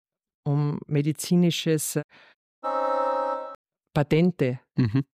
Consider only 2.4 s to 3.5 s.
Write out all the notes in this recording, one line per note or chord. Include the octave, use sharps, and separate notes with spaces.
C4 C#4 D#4 E6